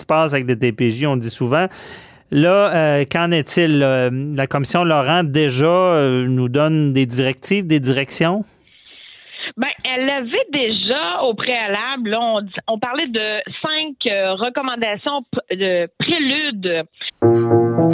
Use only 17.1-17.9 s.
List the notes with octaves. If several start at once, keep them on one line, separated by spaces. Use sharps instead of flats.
A#2
A#2
E3